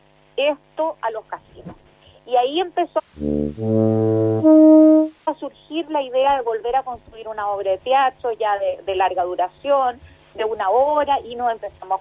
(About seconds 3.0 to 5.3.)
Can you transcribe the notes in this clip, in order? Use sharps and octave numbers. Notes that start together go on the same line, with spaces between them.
D2
A2
D#4